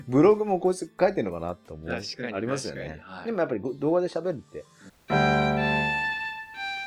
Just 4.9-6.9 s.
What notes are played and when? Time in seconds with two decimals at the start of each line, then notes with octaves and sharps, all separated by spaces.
5.10 D2 D3 G3 G5
5.59 A5
6.56 G5